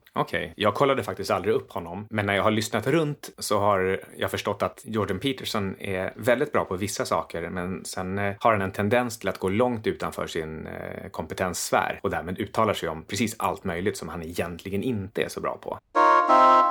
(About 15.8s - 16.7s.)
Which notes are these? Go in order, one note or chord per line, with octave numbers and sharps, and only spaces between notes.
D#4 F4 A#4 C#5
C4 D#4 F4 E5